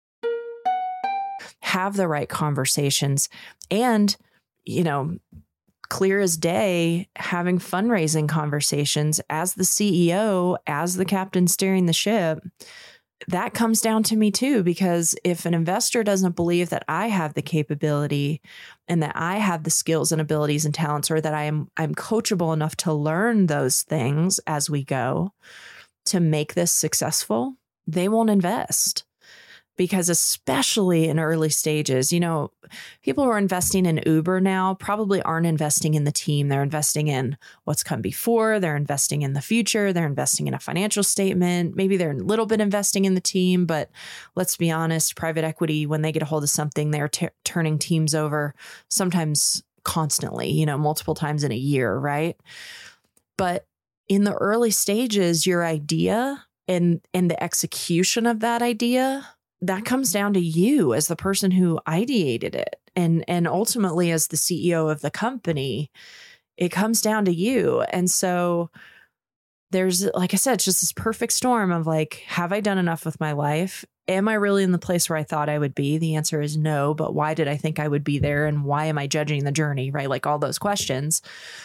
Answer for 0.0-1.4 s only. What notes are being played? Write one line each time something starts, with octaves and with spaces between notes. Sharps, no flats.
A#4
F#5
G5